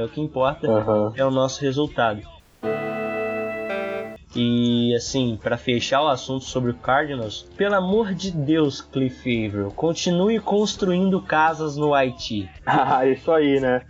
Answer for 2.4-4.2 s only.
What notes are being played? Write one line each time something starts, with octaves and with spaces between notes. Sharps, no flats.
A2 D3 B3 E5
G3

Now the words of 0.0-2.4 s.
O que importa uhum. é o nosso resultado.